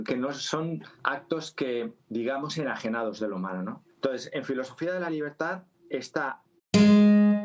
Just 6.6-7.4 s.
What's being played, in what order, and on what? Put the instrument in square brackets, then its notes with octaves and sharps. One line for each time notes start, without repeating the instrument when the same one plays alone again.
[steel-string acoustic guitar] G#3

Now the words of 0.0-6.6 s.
que no son actos que, digamos, enajenados del humano. ¿no? Entonces, en filosofía de la libertad está